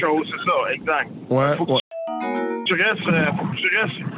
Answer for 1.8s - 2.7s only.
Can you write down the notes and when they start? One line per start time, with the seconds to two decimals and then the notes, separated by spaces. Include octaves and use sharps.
1.91 E5
2.07 A#3 D#4 F#5
2.20 G#3 B3 F#4 A#4 C#5 G#5
2.33 A#3 E4 F#4 A#4
2.50 A#3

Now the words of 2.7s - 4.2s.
tu restes, euh, faut que tu restes